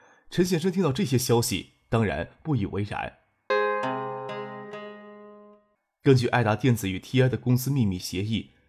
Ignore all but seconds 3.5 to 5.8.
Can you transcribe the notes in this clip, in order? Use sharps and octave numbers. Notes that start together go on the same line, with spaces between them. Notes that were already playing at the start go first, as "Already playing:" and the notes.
Already playing: G#3 G#4 C5
C3
G#3
G#3